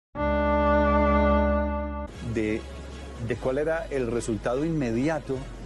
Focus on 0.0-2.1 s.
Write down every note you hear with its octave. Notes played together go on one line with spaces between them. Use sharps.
C#2 D4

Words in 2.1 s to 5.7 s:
de, de cuál era el resultado inmediato